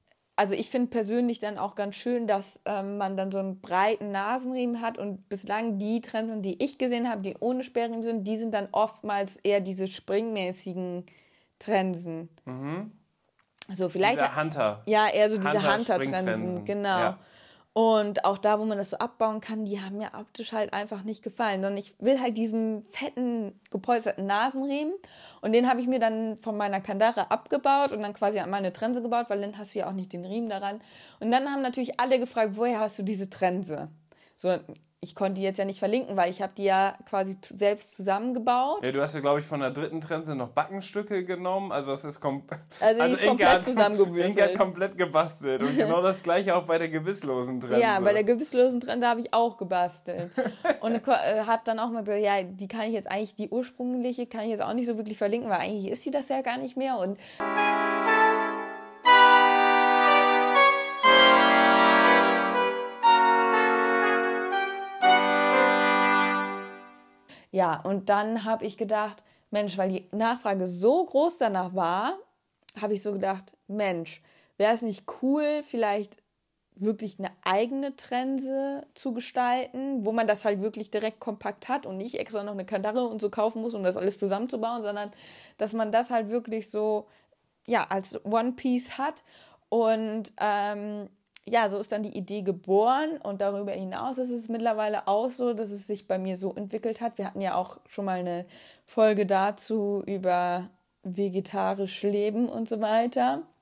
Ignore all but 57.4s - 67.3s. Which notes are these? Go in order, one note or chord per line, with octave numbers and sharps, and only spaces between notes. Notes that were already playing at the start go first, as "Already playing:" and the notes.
Already playing: G#3 C#4 E4 G4
G#4 G#5
A4 A5
B3 D#4 G4 B4 B5
D5 D6
C#5 C#6
G3 A#3 C#4 E4 G4 C5 C6
B4 B5
B4 B5
A#3 C#4 F#4 A#4 A#5
A4 A5
G#4 G#5
G4 G5
G3 B3 D4 F#4 F#5
C4 C5